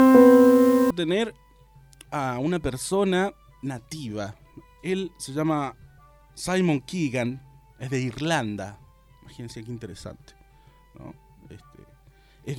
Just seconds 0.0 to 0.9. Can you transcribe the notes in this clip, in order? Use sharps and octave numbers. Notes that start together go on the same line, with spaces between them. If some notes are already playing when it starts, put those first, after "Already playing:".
Already playing: C4
B3